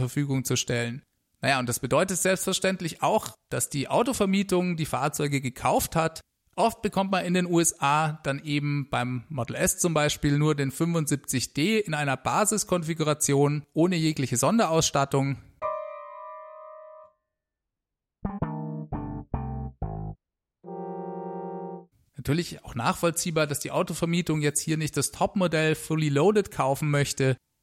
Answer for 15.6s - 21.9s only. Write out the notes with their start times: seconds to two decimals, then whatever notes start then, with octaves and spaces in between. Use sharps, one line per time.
15.62 D5 D#5 B5 C6 D6
18.25 G3 G#3
18.42 D#3 A3 D4
18.92 G1 C3 A3 D4
19.34 C2 C3 A3
19.82 G#1
20.65 F3 F#3 G4 A#4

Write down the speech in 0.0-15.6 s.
Verfügung zu stellen. Naja, und das bedeutet selbstverständlich auch, dass die Autovermietung die Fahrzeuge gekauft hat Oft bekommt man in den USA dann eben beim Model S zum Beispiel nur den 75D in einer Basiskonfiguration ohne jegliche Sonderausstattung.